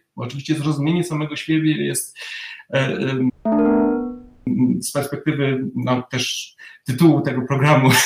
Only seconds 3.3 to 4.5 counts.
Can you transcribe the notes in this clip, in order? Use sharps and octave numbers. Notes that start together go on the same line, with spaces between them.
A3
D4
A#4
B3